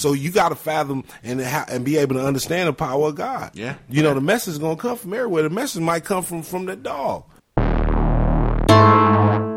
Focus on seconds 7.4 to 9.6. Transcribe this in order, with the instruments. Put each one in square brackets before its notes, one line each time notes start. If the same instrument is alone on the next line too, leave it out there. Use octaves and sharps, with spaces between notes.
[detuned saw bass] D#1
[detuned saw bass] G#2 [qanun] A3 E4 C6